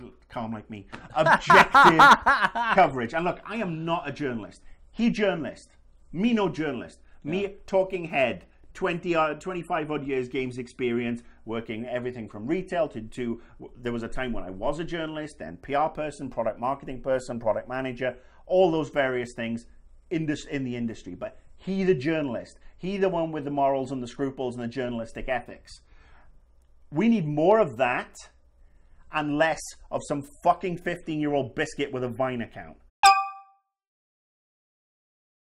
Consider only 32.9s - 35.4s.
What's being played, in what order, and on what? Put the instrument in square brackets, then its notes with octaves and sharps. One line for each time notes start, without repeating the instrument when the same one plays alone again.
[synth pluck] G5 D6 D#7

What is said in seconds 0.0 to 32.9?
calm like me, objective coverage. And look, I am not a journalist. He journalist, me no journalist. Me talking head, 20, uh, 25 odd years games experience, working everything from retail to, to. There was a time when I was a journalist, then PR person, product marketing person, product manager, all those various things in, this, in the industry. But he, the journalist, he, the one with the morals and the scruples and the journalistic ethics. We need more of that and less of some fucking 15 year old biscuit with a Vine account.